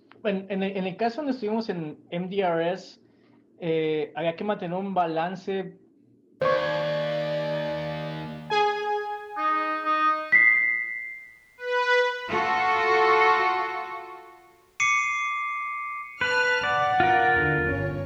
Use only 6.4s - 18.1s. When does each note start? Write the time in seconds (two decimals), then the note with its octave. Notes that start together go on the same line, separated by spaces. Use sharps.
6.42 D#2 C5 D5 C#6
8.50 G#4 G#5
9.37 D#4
9.85 D#4
10.32 B6 C7
11.57 B4
12.30 F4 F#4 A4
14.80 D6 C7 C#7 D#7
16.21 B4 A5 F6
16.63 D5 F#5
17.00 F4 A#4
17.35 E2 D3
17.64 G1 C#4 C#5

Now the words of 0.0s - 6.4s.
en, en, el, en el caso donde estuvimos en MDRS, eh, había que mantener un balance